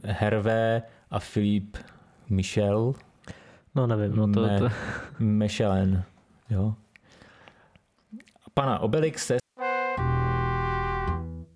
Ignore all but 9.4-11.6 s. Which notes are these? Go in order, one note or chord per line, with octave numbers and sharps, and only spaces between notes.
B3 C5 F#5
E1 F#4 G4 C6
E2